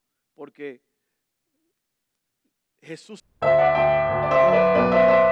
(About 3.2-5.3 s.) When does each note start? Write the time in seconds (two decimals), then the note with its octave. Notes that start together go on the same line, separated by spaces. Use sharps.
3.42 D2 C5 E5
3.58 D5 F#5
3.75 D2 E5 G5
4.09 D2
4.23 D5
4.31 C5 E5
4.43 F#3
4.48 E5
4.53 B4 D5
4.75 B1 B4 D5
4.92 C5 E5
5.08 C5 E5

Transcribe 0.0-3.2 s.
porque Jesús